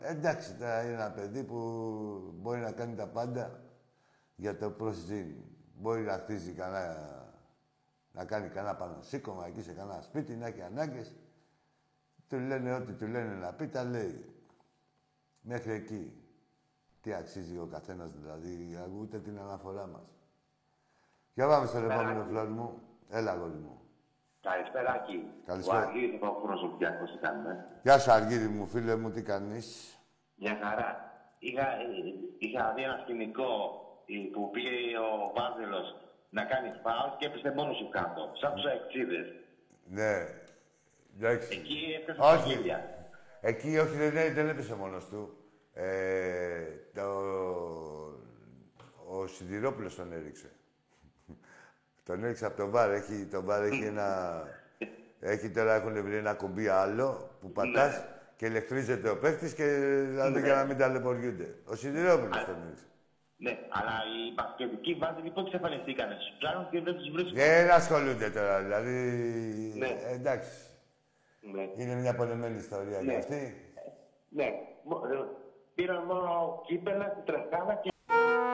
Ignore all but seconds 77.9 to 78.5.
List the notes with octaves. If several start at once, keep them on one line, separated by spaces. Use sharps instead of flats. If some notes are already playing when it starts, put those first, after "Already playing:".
B3 A#4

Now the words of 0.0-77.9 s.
Εντάξει, τώρα είναι ένα παιδί που μπορεί να κάνει τα πάντα για το προσζήν. Μπορεί να χτίζει κανένα, να κάνει κανένα πάνω σήκωμα εκεί σε κανένα σπίτι, να έχει ανάγκες. Του λένε ό,τι του λένε να πει, τα λέει. Μέχρι εκεί. Τι αξίζει ο καθένας δηλαδή, ούτε την αναφορά μας. Για πάμε στον επόμενο φλόρ μου. Έλα, αγόρι μου. Καλησπέρα, Άκη. Καλησπέρα. Ο Αργύρης από Προσωπιακός τι κάνουμε. Γεια σου, Αργύρι μου, φίλε μου, τι κάνεις; Μια χαρά. Είχα, ε, είχα δει ένα σκηνικό ε, που πήγε ο Βάζελος να κάνει φάουλ και έπεσε μόνος σου κάτω. Σαν τους αεξίδες. Ναι. Εντάξει. Εκεί έπεσε Όχι. τα χέρια. Εκεί όχι, δεν, δεν έπεσε μόνος του. Ε, το, ο Σιδηρόπουλος τον έριξε. Τον έριξε από το βάρ. Έχει, το βάρ έχει ένα Έχει τώρα έχουν βρει ένα κουμπί άλλο που πατάς Ναι. και ηλεκτρίζεται ο παίχτης και δηλαδή Ναι. για να μην ταλαιπωριούνται. Ο Σιδηρόπουλος τον έριξε. Ναι, αλλά οι μπασκετικοί βάζοι λοιπόν εξαφανιστήκανε. Του ψάχνουν και δεν τους βρίσκουν. Δεν ασχολούνται τώρα, δηλαδή. Ναι. Ε, εντάξει. Ναι. Είναι μια πολεμένη ιστορία Ναι. και αυτή. Ναι. Μο- ε, Πήραν μόνο κύπελα, τρεχάνα και.